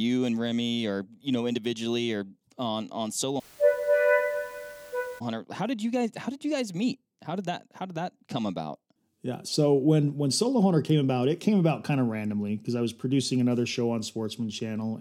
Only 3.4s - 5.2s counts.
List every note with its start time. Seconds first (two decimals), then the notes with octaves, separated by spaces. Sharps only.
3.59 B4 D5
3.86 B4 D5
4.92 B4